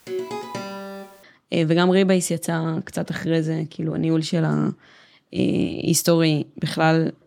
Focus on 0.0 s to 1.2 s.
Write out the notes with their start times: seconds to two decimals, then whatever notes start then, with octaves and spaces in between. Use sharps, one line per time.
0.07 F#3
0.19 E4
0.31 G#4
0.43 B4
0.55 G3